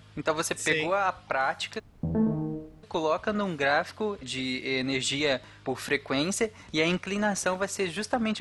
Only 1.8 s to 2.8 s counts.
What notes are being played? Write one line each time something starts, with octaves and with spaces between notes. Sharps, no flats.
E2
A3
D#3